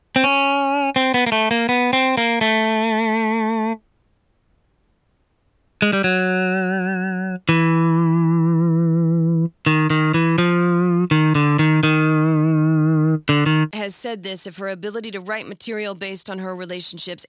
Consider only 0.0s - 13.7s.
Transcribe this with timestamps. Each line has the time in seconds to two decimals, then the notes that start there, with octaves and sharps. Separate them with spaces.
0.16 C4
0.24 C#4
0.96 C4
1.14 B3
1.27 A#3
1.32 A3
1.51 A#3
1.69 B3
1.93 C4
2.17 A#3
2.41 A3
5.82 G#3
5.93 G3
6.04 F#3
7.49 E3
9.66 D#3
9.90 D#3
10.14 E3
10.38 F3
11.11 D#3
11.35 D3
11.59 D#3
11.83 D#3
13.29 D3
13.46 D#3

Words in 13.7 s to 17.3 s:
has said this of her ability to write material based on her relationships